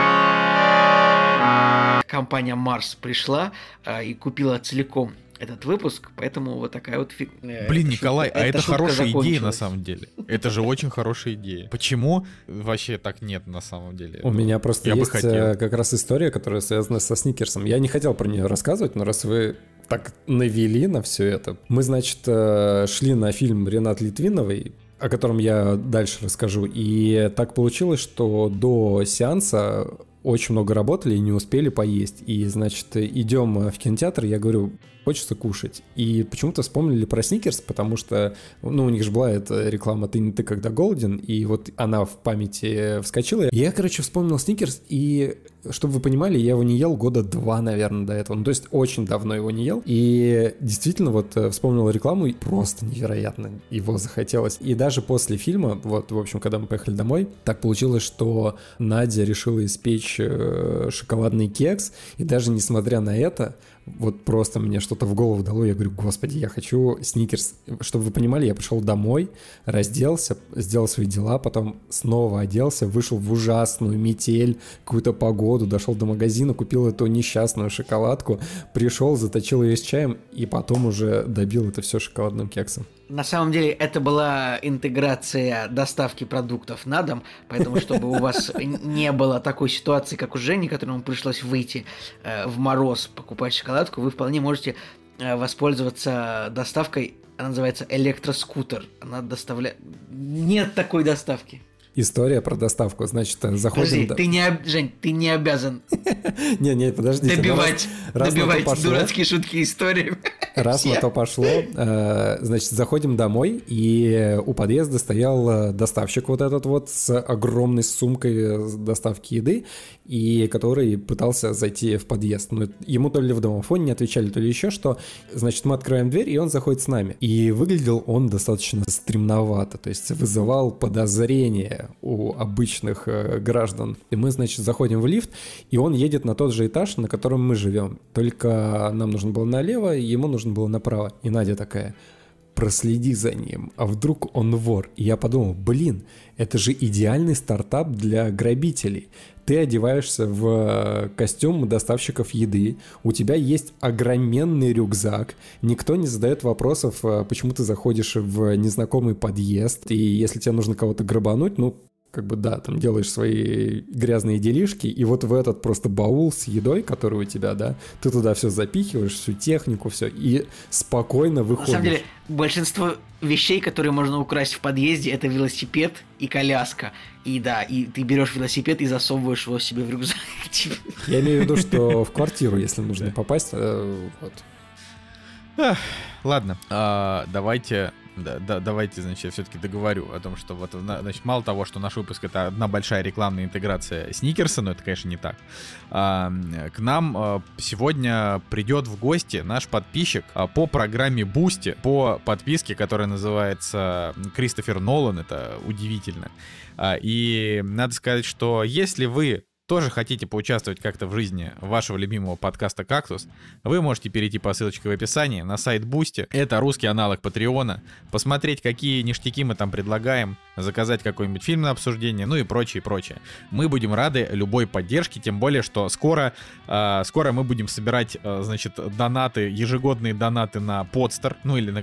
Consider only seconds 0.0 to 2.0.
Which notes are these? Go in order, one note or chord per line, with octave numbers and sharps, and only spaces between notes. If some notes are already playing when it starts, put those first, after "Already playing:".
Already playing: C#3 F3 G#3 C#4 C#5
D5
B2 G#3 C#4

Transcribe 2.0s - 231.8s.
компания Mars пришла и купила целиком этот выпуск, поэтому вот такая вот фиг... Э, Блин, Николай, шутка, а это хорошая идея на самом деле. Это же очень хорошая идея. Почему вообще так нет на самом деле? У меня просто есть э, как раз история, которая связана со сникерсом. Я не хотел про нее рассказывать, но раз вы так навели на все это. Мы, значит, э, шли на фильм Ренат Литвиновой, о котором я дальше расскажу. И так получилось, что до сеанса очень много работали и не успели поесть. И, значит, идем в кинотеатр, я говорю, хочется кушать. И почему-то вспомнили про Сникерс, потому что, ну, у них же была эта реклама «Ты не ты, когда голоден», и вот она в памяти вскочила. Я, короче, вспомнил Сникерс, и чтобы вы понимали, я его не ел года два, наверное, до этого. Ну, то есть очень давно его не ел. И действительно вот э, вспомнил рекламу, и просто невероятно его захотелось. И даже после фильма, вот, в общем, когда мы поехали домой, так получилось, что Надя решила испечь э, шоколадный кекс, и даже несмотря на это, вот просто мне что-то в голову дало, я говорю, господи, я хочу сникерс. Чтобы вы понимали, я пришел домой, разделся, сделал свои дела, потом снова оделся, вышел в ужасную метель, какую-то погоду, дошел до магазина, купил эту несчастную шоколадку, пришел, заточил ее с чаем, и потом уже добил это все шоколадным кексом. На самом деле это была интеграция доставки продуктов на дом, поэтому чтобы у вас не было такой ситуации, как у Жени, которому пришлось выйти э, в мороз покупать шоколадку, вы вполне можете э, воспользоваться доставкой, она называется электроскутер. Она доставляет... Нет такой доставки. История про доставку. Значит, заходим... Подожди, ты не, об... Жень, ты не обязан... Не, не, подожди. Добивать, добивать дурацкие шутки истории. Раз на то пошло, э, значит, заходим домой, и у подъезда стоял э, доставщик вот этот вот с огромной сумкой доставки еды, и который пытался зайти в подъезд. Но ему то ли в домофоне не отвечали, то ли еще что. Значит, мы открываем дверь, и он заходит с нами. И выглядел он достаточно стремновато, то есть вызывал подозрение у обычных э, граждан. И мы, значит, заходим в лифт, и он едет на тот же этаж, на котором мы живем. Только нам нужно было налево, ему нужно нужно было направо. И Надя такая, проследи за ним, а вдруг он вор. И я подумал, блин, это же идеальный стартап для грабителей. Ты одеваешься в э, костюм доставщиков еды, у тебя есть огроменный рюкзак, никто не задает вопросов, э, почему ты заходишь в незнакомый подъезд, и если тебе нужно кого-то грабануть, ну, как бы, да, там делаешь свои грязные делишки, и вот в этот просто баул с едой, который у тебя, да, ты туда все запихиваешь, всю технику, все, и спокойно выходишь. На самом деле, большинство вещей, которые можно украсть в подъезде, это велосипед и коляска. И да, и ты берешь велосипед и засовываешь его себе в рюкзак. Типа. Я имею в виду, что в квартиру, если нужно попасть, э, вот. Ладно, а, давайте да, да, давайте, значит, я все-таки договорю о том, что вот, значит, мало того, что наш выпуск это одна большая рекламная интеграция Сникерса, но это, конечно, не так. А, к нам а, сегодня придет в гости наш подписчик а, по программе Boosty, по подписке, которая называется Кристофер Нолан, это удивительно. А, и надо сказать, что если вы тоже хотите поучаствовать как-то в жизни вашего любимого подкаста «Кактус», вы можете перейти по ссылочке в описании на сайт Boosty. Это русский аналог Патреона. Посмотреть, какие ништяки мы там предлагаем, заказать какой-нибудь фильм на обсуждение, ну и прочее, прочее. Мы будем рады любой поддержке, тем более, что скоро, э, скоро мы будем собирать, э, значит, донаты, ежегодные донаты на Podster, ну или на